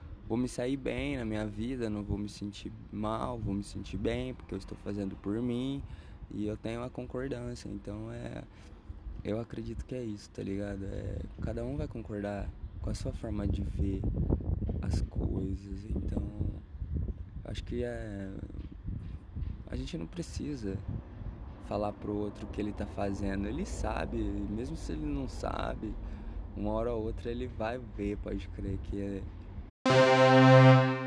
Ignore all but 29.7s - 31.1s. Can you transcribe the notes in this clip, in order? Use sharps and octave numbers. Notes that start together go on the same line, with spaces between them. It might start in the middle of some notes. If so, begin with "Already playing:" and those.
C3 C4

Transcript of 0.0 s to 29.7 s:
vou me sair bem na minha vida, não vou me sentir mal, vou me sentir bem porque eu estou fazendo por mim e eu tenho a concordância. Então é eu acredito que é isso, tá ligado? É, cada um vai concordar com a sua forma de ver as coisas. Então, acho que é a gente não precisa falar pro outro o que ele tá fazendo. Ele sabe, mesmo se ele não sabe, uma hora ou outra ele vai ver, pode crer que é,